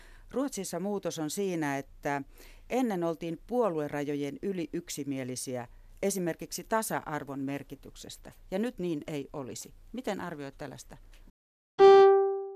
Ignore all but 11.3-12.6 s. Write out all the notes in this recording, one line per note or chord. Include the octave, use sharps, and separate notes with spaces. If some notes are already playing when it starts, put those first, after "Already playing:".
G4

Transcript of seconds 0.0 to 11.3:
Ruotsissa muutos on siinä, että ennen oltiin puoluerajojen yli yksimielisiä esimerkiksi tasa-arvon merkityksestä, ja nyt niin ei olisi. Miten arvioit tällaista